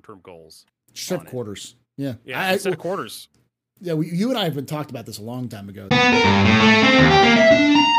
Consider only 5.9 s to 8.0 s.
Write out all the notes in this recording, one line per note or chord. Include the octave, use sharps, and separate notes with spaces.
B3
A#4
G2
A2
A3
C4
D#2
G4
A#3
E5
D4
A#5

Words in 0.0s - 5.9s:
term goals. Just have quarters. Yeah. Yeah, I- instead of quarters. Yeah, we, you and I have been talked about this a long time ago.